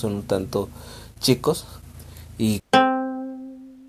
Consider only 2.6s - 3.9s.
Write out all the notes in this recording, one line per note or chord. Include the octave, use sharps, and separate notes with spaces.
C4